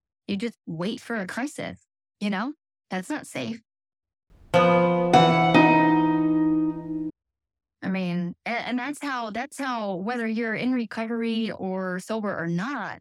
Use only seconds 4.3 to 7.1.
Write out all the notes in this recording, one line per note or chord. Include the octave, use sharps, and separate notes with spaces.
F3 B3
E3 F#5
D#4